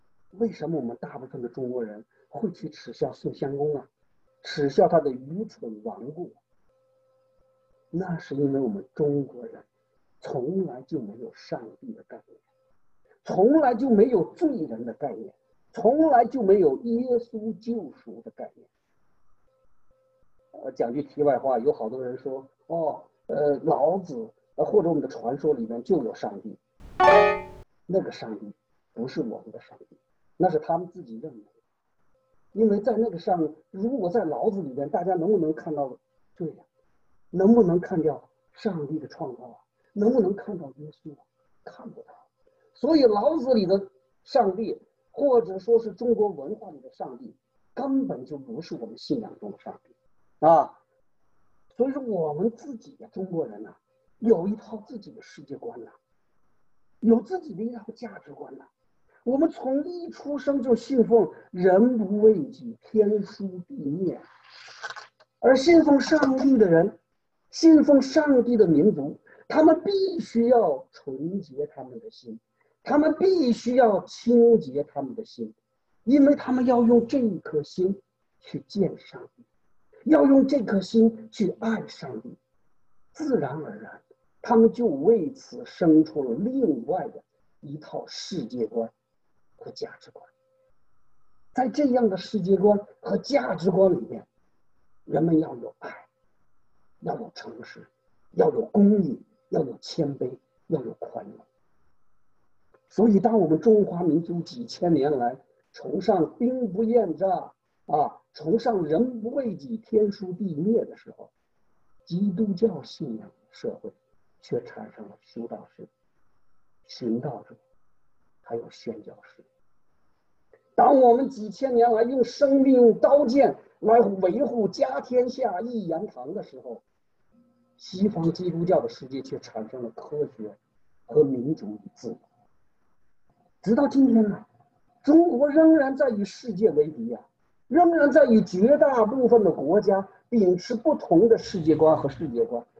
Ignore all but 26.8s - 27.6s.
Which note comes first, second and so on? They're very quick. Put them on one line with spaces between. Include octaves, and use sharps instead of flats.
F#4 A5 D5 G#4 D#5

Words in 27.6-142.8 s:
那个上帝不是我们的上帝，那是他们自己认为。因为在那个上，如果在老子里边，大家能不能看到？对呀，能不能看掉上帝的创造啊？能不能看到耶稣啊？看不到。所以老子里的上帝，或者说是中国文化里的上帝，根本就不是我们信仰中的上帝啊。所以说，我们自己呀，中国人呐，有一套自己的世界观呐。有自己的一套价值观呐。我们从一出生就信奉“人不为己，天诛地灭”，而信奉上帝的人，信奉上帝的民族，他们必须要纯洁他们的心，他们必须要清洁他们的心，因为他们要用这一颗心去见上帝，要用这颗心去爱上帝，自然而然。他们就为此生出了另外的一套世界观和价值观。在这样的世界观和价值观里面，人们要有爱，要有诚实，要有公义，要有谦卑，要有宽容。所以，当我们中华民族几千年来崇尚兵不厌诈啊，崇尚人不为己，天诛地灭的时候，基督教信仰社会。却产生了修道士、行道者，还有宣教士。当我们几千年来用生命、用刀剑来维护家天下一言堂的时候，西方基督教的世界却产生了科学和民主与自由。直到今天呢，中国仍然在与世界为敌呀，仍然在与绝大部分的国家秉持不同的世界观和世界观。